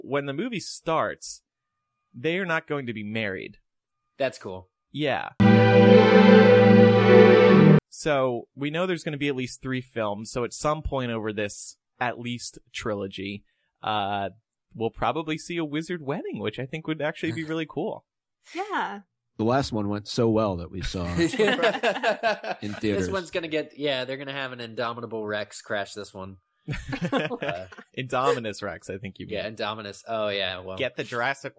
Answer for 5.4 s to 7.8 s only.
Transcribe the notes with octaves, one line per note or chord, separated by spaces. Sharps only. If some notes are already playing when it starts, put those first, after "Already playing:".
Already playing: A2 G3 G4 B4
A4 C5
A2 G3 G4 B4
F#4 A4
D#2 D#3 G3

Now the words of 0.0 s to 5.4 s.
when the movie starts, they are not going to be married. That's cool. Yeah.